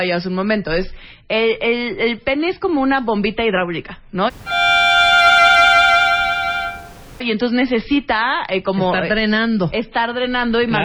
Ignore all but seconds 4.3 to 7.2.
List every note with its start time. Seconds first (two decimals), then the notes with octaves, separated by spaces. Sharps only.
4.49 F5 G5